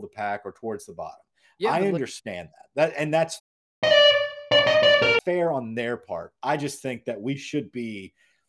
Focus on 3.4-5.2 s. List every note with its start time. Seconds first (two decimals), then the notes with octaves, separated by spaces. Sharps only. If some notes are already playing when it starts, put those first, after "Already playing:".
3.83 D#5
3.91 D5
4.52 D5
4.67 D#5
4.83 D5
5.02 A#4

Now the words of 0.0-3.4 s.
of the pack or towards the bottom. Yeah, I understand that. That and that's